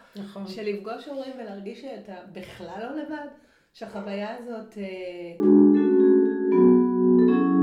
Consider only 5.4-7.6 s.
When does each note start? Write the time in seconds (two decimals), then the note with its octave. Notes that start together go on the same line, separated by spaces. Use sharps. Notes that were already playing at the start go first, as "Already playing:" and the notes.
Already playing: G#3 D4 F#4 G#4
5.74 A3 C#4 F#4 A4
6.00 G#4
6.26 G#4
6.51 F#3 B3 F#4
7.19 A4
7.28 F#3 C#4 E4 G#4